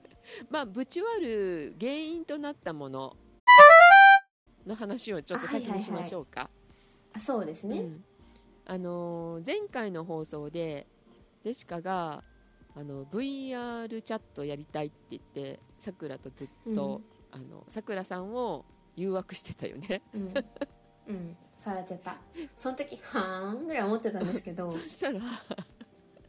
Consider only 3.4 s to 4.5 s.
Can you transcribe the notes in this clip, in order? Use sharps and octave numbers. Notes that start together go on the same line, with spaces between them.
B5
D5
E5
F5
G5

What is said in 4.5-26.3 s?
の話をちょっと先にしましょうか。あそうですね、うん。あのー前回の放送でジェシカが あの VR チャットやりたいって言ってさくらとずっと あのさくらさんを誘惑してたよね。うん、うん、されてた。その時はーんぐらい思ってたんですけど。そしたら